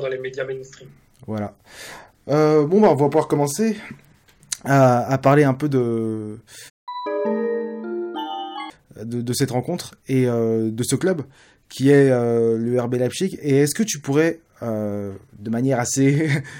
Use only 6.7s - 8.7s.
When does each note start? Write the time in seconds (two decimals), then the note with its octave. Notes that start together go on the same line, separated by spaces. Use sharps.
6.88 B5
7.06 D#4 G#4 D5
7.25 A3 A#4
7.84 F4
8.14 D#4 G5 A5 F#7
8.55 G#5 C#6 C7